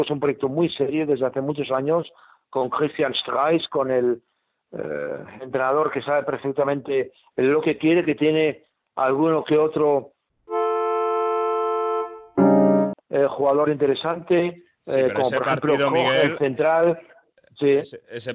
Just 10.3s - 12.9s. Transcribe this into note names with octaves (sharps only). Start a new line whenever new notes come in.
F4 A4
C#3 G3 D4 D#4